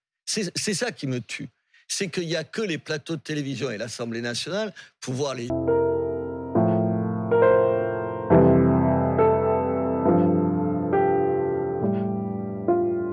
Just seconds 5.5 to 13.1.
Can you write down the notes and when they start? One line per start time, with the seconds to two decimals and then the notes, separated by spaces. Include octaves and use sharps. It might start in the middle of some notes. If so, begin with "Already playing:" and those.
Already playing: F2 C3 E4
5.68 A#4
6.55 A2 F3
7.31 A#4
7.42 C5
8.30 F2 C3 E3 G3
9.18 A4
10.05 G2 F3
10.93 G4
11.81 A2 G3
12.68 F4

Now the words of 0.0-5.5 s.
C'est ça qui me tue c'est qu'il n'y a que les plateaux de télévision et l'Assemblée nationale pour voir les